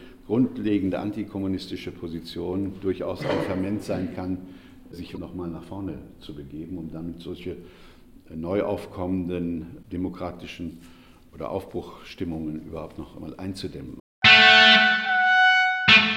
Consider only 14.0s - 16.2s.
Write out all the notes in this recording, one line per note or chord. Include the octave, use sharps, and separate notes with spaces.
A3 F#5
F#5
A3